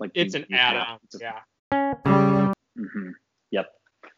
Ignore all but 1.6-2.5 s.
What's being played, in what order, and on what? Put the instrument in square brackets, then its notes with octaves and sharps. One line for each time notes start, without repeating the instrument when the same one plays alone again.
[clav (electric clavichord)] C#4
[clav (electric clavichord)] C#3 [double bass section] G3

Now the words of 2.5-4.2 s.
hmm Yep.